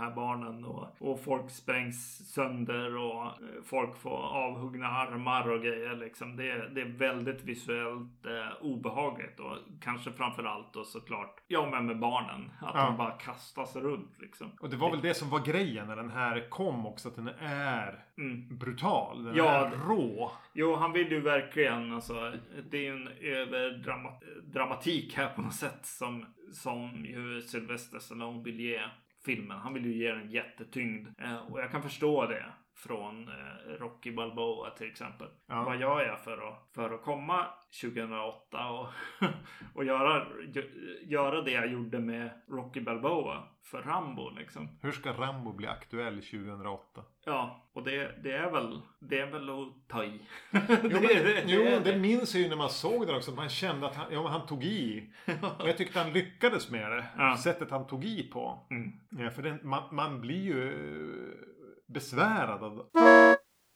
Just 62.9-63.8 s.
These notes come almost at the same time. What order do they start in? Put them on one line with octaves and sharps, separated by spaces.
E4 A#3 C#5